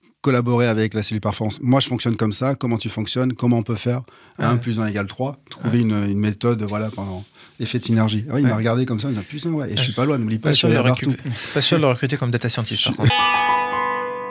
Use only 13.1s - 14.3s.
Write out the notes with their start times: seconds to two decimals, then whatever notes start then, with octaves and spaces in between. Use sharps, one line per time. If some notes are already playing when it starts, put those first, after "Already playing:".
Already playing: B3 G#5
13.19 D6
13.34 G#5
13.49 B5
13.72 C6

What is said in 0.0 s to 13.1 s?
collaborer avec la cellule performance. Moi, je fonctionne comme ça. Comment tu fonctionnes? Comment on peut faire? 1 Ouais. plus 1 égale 3. Trouver une, une méthode, voilà, pendant effet de synergie. Ah il m'a regardé comme ça, il m'a dit, putain, ouais. Et je suis pas loin, n'oublie pas, Pas je suis allé à pas sûr de le recruter comme data scientist, par contre.